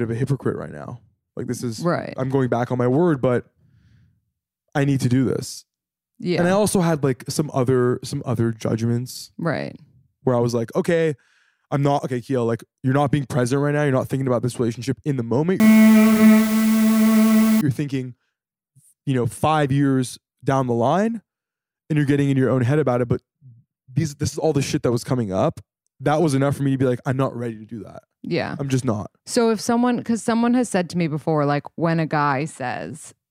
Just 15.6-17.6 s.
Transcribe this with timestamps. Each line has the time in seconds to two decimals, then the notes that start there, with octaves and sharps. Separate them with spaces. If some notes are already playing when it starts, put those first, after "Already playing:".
Already playing: A3
16.17 A3
16.49 A3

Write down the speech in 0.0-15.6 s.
of a hypocrite right now. Like this is Right. I'm going back on my word, but I need to do this. Yeah. And I also had like some other some other judgments right. where I was like, okay, I'm not okay, Kia, like you're not being present right now. You're not thinking about this relationship in the moment.